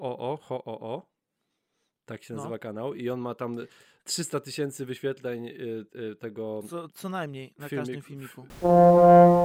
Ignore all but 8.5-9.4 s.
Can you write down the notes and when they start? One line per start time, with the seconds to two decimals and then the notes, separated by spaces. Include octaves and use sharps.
8.63 F3
8.93 F3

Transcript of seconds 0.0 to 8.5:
ho-o-o. Tak się No. nazywa kanał. I on ma tam 300 tysięcy wyświetleń y, tego Co, co najmniej na każdym filmiku.